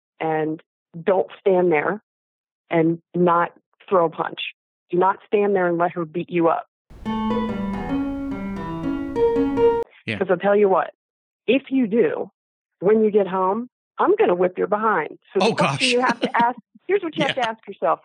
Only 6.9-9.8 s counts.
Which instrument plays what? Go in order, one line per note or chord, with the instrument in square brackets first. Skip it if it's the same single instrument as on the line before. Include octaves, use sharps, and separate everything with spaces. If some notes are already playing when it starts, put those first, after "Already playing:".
[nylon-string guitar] A3
B4
G3
E2
C#4
G3
E3
C#4
A#4
C#4
A#4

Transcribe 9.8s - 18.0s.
Because I'll tell you what, if you do, when you get home, I'm going to whip your behind. So oh, gosh. you have to ask, here's what you yeah. have to ask yourself.